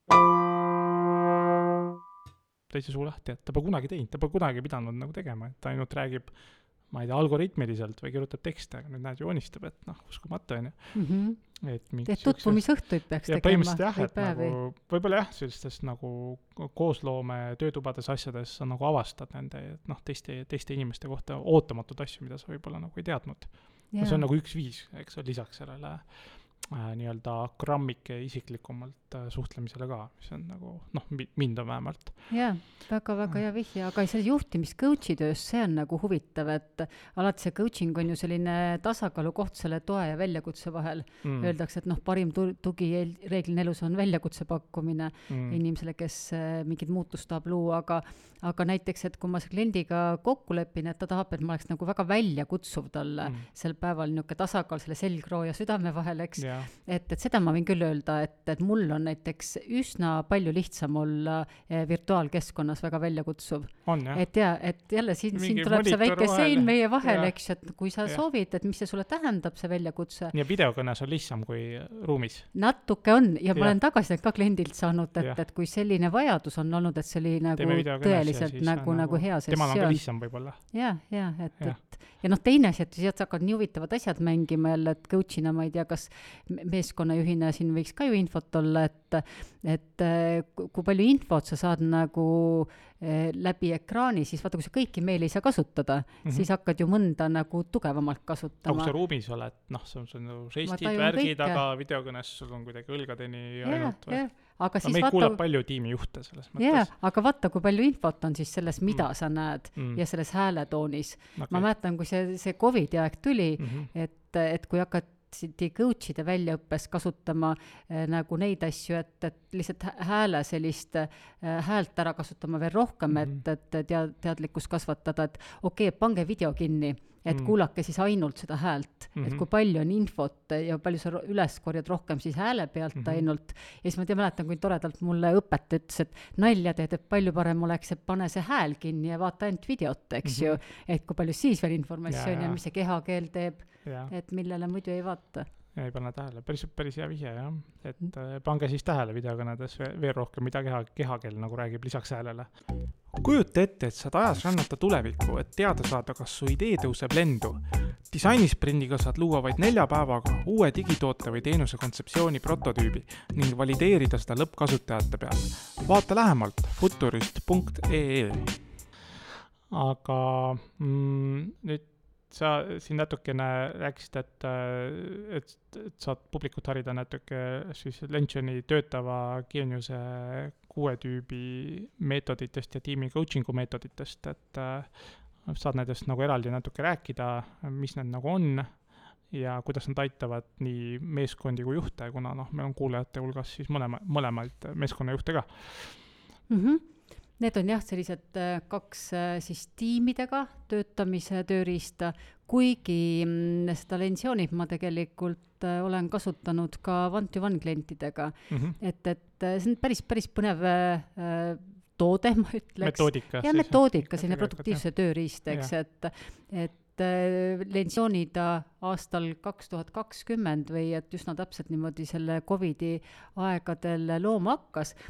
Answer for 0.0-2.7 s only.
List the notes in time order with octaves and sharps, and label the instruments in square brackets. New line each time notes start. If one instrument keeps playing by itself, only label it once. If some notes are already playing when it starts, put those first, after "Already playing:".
[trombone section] F3 [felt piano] B5 D6